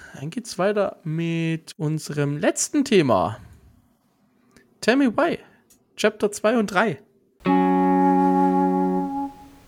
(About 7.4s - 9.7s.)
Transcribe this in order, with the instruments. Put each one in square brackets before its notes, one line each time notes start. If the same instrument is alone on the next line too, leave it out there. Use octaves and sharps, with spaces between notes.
[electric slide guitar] F#3 [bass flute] C#4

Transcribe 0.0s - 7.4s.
Dann geht's weiter mit unserem letzten Thema. Tell me why. Chapter 2 und 3.